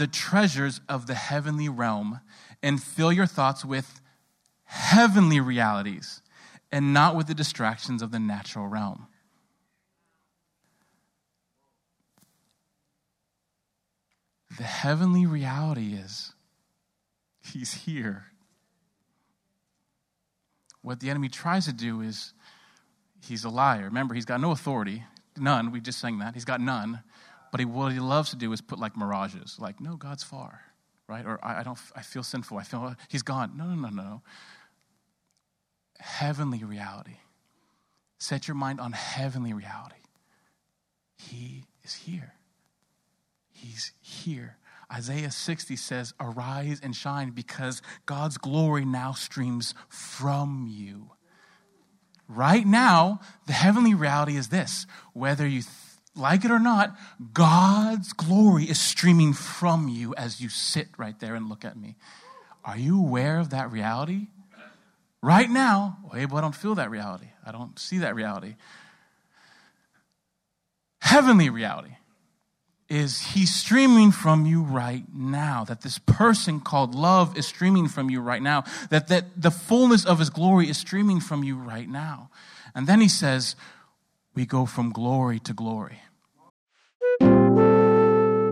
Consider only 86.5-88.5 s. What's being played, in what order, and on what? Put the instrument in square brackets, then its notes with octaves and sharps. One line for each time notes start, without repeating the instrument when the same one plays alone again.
[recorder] B4
[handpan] A#2 G3 C4 [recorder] F4
[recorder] A4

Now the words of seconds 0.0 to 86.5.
the treasures of the heavenly realm and fill your thoughts with heavenly realities and not with the distractions of the natural realm. The heavenly reality is He's here. What the enemy tries to do is he's a liar. Remember, he's got no authority, none. We just sang that. He's got none. But he, what he loves to do is put like mirages, like, no, God's far, right? Or I, I don't, I feel sinful. I feel he's gone. No, no, no, no. Heavenly reality. Set your mind on heavenly reality. He is here. He's here. Isaiah 60 says, Arise and shine because God's glory now streams from you. Right now, the heavenly reality is this whether you th- like it or not, God's glory is streaming from you as you sit right there and look at me. Are you aware of that reality? Right now, oh, well, I don't feel that reality. I don't see that reality. Heavenly reality is he's streaming from you right now. That this person called love is streaming from you right now. That, that the fullness of his glory is streaming from you right now. And then he says, we go from glory to glory.